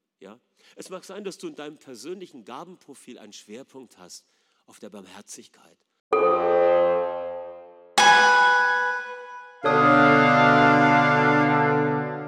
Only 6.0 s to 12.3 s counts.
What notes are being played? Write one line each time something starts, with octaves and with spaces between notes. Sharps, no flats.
F2 A4 C5
B4 G#5
B2 D3 D4 A4 C#5 F5 D#6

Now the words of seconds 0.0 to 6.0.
Ja? Es mag sein, dass du in deinem persönlichen Gabenprofil einen Schwerpunkt hast, auf der Barmherzigkeit.